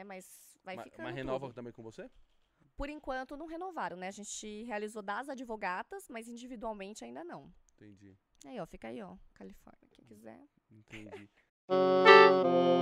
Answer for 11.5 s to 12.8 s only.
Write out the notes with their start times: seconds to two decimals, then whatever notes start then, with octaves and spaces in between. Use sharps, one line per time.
11.70 C#3 F#3
12.05 G4 A4
12.40 C3 F3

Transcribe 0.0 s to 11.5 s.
Mas vai Ma- ficando. Mas renova tudo. também com você? Por enquanto não renovaram, né? A gente realizou das advogatas, mas individualmente ainda não. Entendi. Aí, ó, fica aí, ó. Califórnia, quem quiser. Entendi.